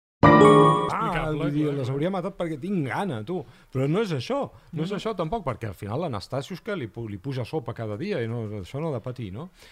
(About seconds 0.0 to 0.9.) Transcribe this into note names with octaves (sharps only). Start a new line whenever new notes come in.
D#3 F3 A3 D4 F4 B5 D6 A#6
G#4 C#6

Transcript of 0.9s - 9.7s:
explicable, dir, clar, les hauria matat perquè tinc gana, tu. Però no és això, no és això tampoc, perquè al final l'Anastasius que li, li puja sopa cada dia i no, això no ha de patir, no?